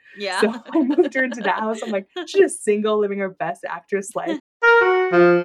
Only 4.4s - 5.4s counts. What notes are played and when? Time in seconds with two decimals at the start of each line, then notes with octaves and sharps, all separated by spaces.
4.63 A#4
4.81 F#4
5.12 F3